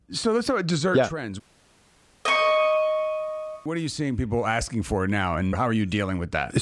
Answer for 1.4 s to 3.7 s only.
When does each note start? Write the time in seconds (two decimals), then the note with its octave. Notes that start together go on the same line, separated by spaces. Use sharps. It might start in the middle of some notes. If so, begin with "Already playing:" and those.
2.25 D#5 C#6